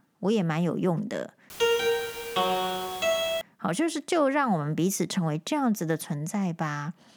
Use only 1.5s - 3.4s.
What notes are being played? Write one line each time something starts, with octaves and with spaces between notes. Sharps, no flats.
A#4
G5
F#3
E5